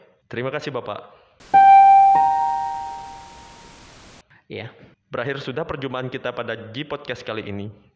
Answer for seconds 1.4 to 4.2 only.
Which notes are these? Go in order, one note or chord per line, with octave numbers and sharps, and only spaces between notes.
G5
A#5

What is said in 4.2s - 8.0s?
Ya. Berakhir sudah perjumpaan kita pada G Podcast kali ini.